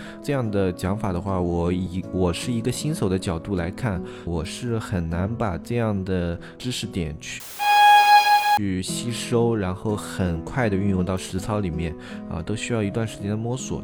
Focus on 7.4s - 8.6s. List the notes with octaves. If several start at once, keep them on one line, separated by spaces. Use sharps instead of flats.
G#5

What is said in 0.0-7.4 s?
这样的讲法的话，我以我是一个新手的角度来看，我是很难把这样的知识点去。